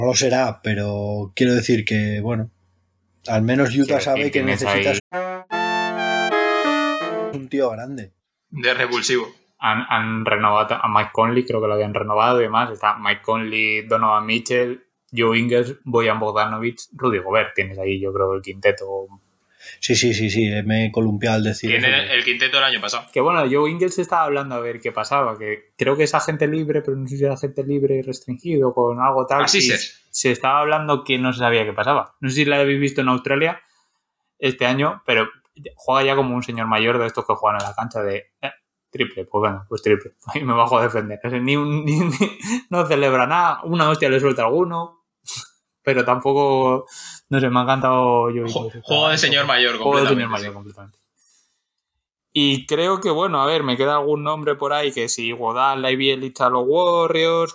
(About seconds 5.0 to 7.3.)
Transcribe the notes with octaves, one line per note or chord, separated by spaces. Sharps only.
F#3
F3 A3 A5
G5
E4 F4 G#4 D#5
D4
E3 F3 A3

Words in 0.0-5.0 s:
lo será, pero quiero decir que, bueno, al menos Utah sabe que necesitas